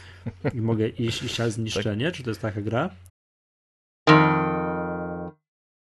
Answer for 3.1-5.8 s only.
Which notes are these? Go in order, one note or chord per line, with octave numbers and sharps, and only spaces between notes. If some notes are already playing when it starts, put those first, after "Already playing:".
F2 D#3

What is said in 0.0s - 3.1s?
i, i mogę iść i siać zniszczenie. Tak. Czy to jest taka gra?